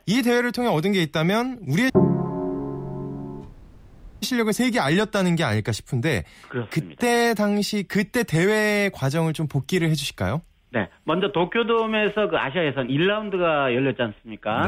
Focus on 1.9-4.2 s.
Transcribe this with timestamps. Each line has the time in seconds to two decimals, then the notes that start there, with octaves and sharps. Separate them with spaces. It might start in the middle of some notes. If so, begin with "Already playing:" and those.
1.95 C#3 F3 F#3 G#3